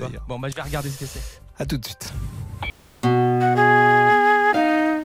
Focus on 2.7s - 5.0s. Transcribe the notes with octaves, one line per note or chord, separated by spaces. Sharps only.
B2
F#5
G#4
D#4 F5